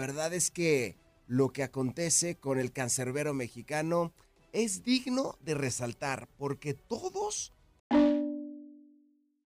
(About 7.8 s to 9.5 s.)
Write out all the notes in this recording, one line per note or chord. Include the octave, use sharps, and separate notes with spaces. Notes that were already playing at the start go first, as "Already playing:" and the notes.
B3 D4 D5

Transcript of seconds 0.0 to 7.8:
verdad es que lo que acontece con el cancerbero mexicano es digno de resaltar porque todos,